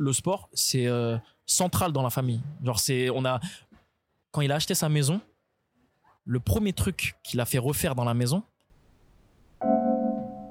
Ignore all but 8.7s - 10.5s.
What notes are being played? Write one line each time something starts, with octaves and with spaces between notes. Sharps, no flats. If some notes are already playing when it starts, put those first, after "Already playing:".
G#3 A#3 C#4 C5 E5 F#5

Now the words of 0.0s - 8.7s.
Le sport, c'est euh, central dans la famille. Genre, c'est, on a, quand il a acheté sa maison, le premier truc qu'il a fait refaire dans la maison,